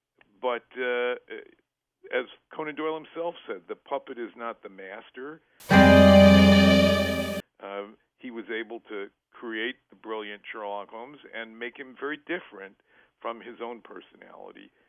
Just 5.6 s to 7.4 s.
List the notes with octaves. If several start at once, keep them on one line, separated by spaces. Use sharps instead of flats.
F2 G3 G#3 C4 D5 D#5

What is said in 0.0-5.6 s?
but uh, as Conan Doyle himself said, the puppet is not the master.